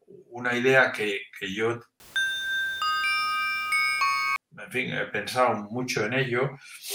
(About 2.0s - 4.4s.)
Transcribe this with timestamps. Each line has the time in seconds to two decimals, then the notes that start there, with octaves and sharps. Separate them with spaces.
2.16 G6
2.82 D#6
3.04 D7
3.72 C#7
4.01 C#6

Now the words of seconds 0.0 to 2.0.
una idea que, que, yo,